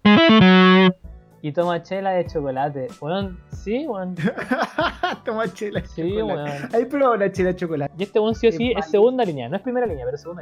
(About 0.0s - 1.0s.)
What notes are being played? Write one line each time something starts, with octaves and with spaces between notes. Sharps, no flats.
G#3
E4
A3
F#3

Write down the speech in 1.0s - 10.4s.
y toma chela de chocolate. Weón, sí, weón, Toma chela. de sí, chocolate. weón. ¿Has probado la chela de chocolate? Y este weón sí o sí es segunda línea, no es primera línea, pero segunda